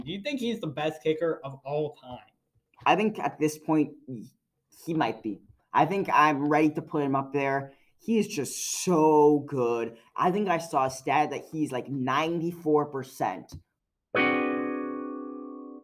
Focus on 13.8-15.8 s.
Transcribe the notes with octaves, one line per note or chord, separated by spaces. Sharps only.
C4 D4 D#4 F#4 G#4 B4